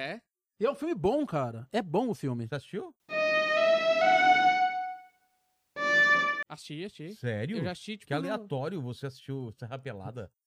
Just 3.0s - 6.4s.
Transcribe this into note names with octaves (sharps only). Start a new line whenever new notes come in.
D#5
E5
F#5
D5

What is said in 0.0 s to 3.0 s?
é. E é um filme bom, cara. É bom o filme. Você assistiu?